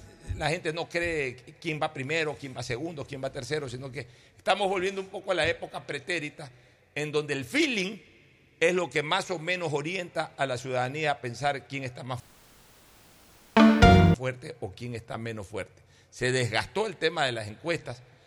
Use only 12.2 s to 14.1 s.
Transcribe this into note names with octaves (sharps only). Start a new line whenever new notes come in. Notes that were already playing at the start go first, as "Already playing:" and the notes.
A3 D4
F#2 E3 A#4 F5